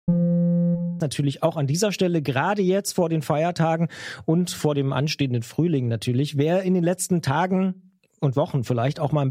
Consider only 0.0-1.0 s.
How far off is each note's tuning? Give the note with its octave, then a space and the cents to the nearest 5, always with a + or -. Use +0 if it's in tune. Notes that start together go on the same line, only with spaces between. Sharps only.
F3 -20